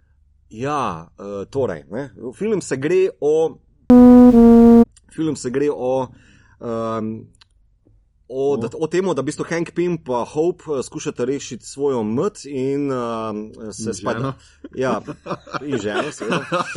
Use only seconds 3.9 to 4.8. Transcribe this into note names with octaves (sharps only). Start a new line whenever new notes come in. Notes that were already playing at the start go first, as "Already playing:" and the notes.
Already playing: B3
A#3